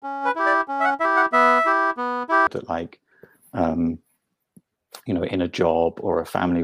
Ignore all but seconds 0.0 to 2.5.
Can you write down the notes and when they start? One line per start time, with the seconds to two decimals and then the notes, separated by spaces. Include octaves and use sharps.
0.03 C#4
0.25 B4
0.35 E4 G4
0.46 D5
0.68 C#4
0.80 E5
0.84 F#5
1.00 E4 E5
1.04 G4
1.16 F#5
1.32 B3 E5
1.65 E4 G4
1.97 B3
2.29 E4 G4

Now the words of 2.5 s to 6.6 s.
that like, um, you know, in a job or a family